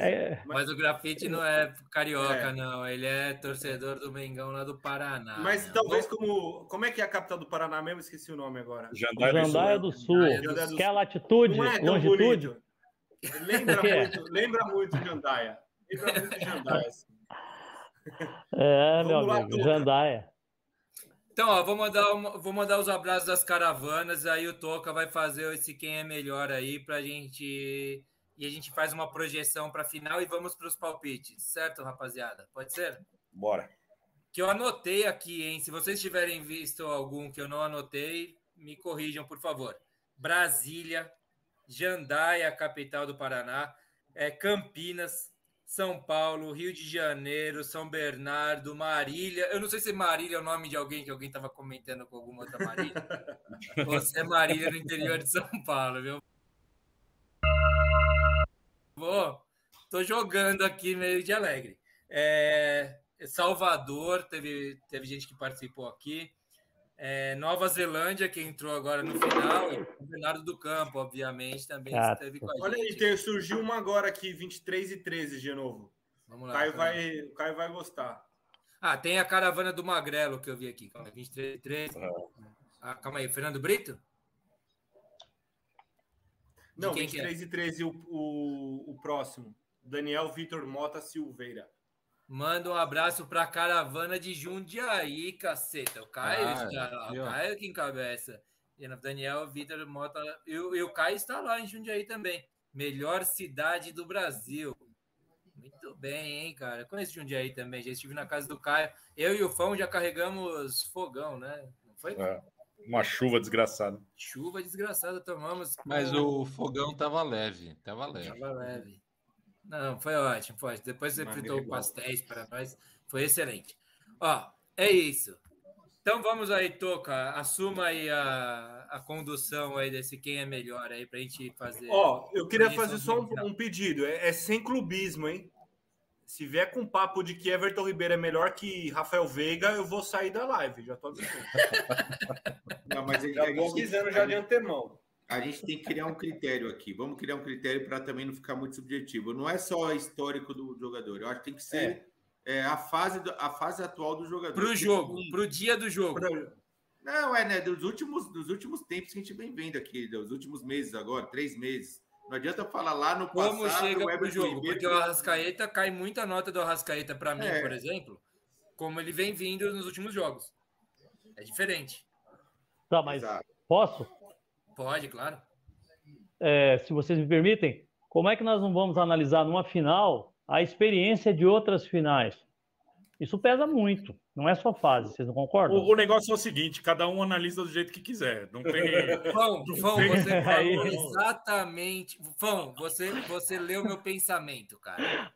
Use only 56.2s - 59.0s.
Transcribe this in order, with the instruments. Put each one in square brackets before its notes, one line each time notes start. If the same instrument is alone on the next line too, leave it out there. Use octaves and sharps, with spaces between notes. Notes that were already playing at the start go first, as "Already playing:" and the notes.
[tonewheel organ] D2 D#5 C6 E6 F6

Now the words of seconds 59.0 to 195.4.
Vou, tô jogando aqui meio de alegre. É, Salvador, teve, teve gente que participou aqui. É, Nova Zelândia, que entrou agora no final, e o Bernardo do Campo, obviamente, também Ah, esteve com a gente. Olha aí, tem, surgiu uma agora aqui, 23 e 13 de novo. Vamos O lá. Caio Fernando. vai, o Caio vai gostar. Ah, tem a caravana do Magrelo que eu vi aqui. Calma aí, 23, 13. Ah, calma aí, Fernando Brito? Não, quem que é? 23 e 13 o, o, o próximo. Daniel Vitor Mota Silveira. Manda um abraço para a caravana de Jundiaí, caceta. O Caio, Ah, está, o. Caio que encabeça. E o Daniel Vitor Mota. E, o- e o Caio está lá em Jundiaí também. Melhor cidade do Brasil. Muito bem, hein, cara. Eu conheço Jundiaí também. Já estive na casa do Caio. Eu e o Fão já carregamos fogão, né? Não foi? É, uma chuva desgraçada. Chuva desgraçada, tomamos. Mas o fogão tava leve, tava leve. Tava leve. Não, foi ótimo, foi ótimo. Depois você fritou legal. pastéis para nós. Foi excelente. Ó, é isso. Então vamos aí, Toca. Assuma aí a, a condução aí desse quem é melhor aí pra gente fazer. Ó, eu queria fazer só um, um pedido. É, é sem clubismo, hein? Se vier com papo de que Everton Ribeiro é melhor que Rafael Veiga, eu vou sair da live. Já tô avisando. Não, mas a, Já a vou avisando já a de antemão. A gente tem que criar um critério aqui. Vamos criar um critério para também não ficar muito subjetivo. Não é só histórico do jogador. Eu acho que tem que ser é, a, fase do- a fase atual do jogador. Pro Porque, jogo, assim, pro dia do jogo. Não, é, né? Dos últimos, dos últimos tempos que a gente vem vendo aqui, dos últimos meses agora, três meses. Não adianta falar lá no Como passado. chega o pro Everton jogo? Ribeiro- Porque o Arrascaeta cai muita nota do Arrascaeta para mim, É. por exemplo, como ele vem vindo nos últimos jogos. É diferente. Tá, mas posso? Pode, claro. É, se vocês me permitem, como é que nós não vamos analisar numa final a experiência de outras finais? Isso pesa muito, não é só fase, vocês não concordam? O, o negócio é o seguinte: cada um analisa do jeito que quiser. Não tem. Fão, não Fão, tem- você falou Aí. exatamente. Fão, você, você leu meu pensamento, cara.